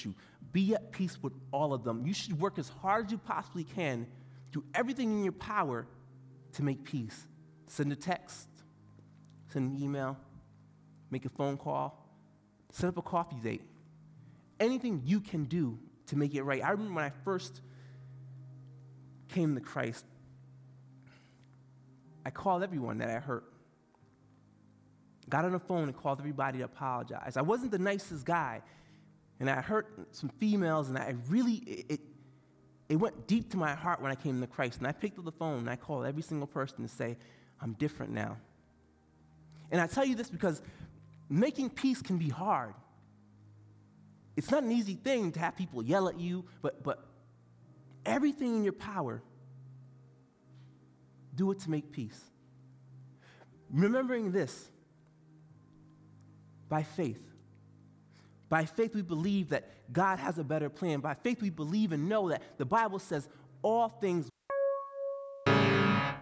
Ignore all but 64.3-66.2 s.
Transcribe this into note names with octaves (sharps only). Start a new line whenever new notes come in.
C#5
G#1 A2 C#3 G3 A3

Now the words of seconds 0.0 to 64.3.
you. Be at peace with all of them. You should work as hard as you possibly can do everything in your power to make peace. Send a text, send an email, make a phone call, set up a coffee date. Anything you can do to make it right. I remember when I first came to Christ, I called everyone that I hurt. Got on the phone and called everybody to apologize. I wasn't the nicest guy, and I hurt some females, and I really, it, it went deep to my heart when I came to Christ. And I picked up the phone and I called every single person to say, I'm different now. And I tell you this because making peace can be hard. It's not an easy thing to have people yell at you, but, but everything in your power, do it to make peace. Remembering this by faith, By faith, we believe that God has a better plan. By faith, we believe and know that the Bible says all things